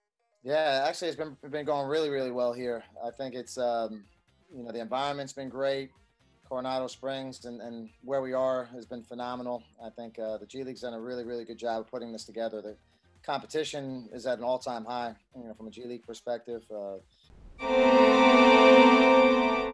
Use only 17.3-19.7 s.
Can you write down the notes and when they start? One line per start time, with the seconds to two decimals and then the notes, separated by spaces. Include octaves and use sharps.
17.63 A3 B3 C4 C5 A#5 D6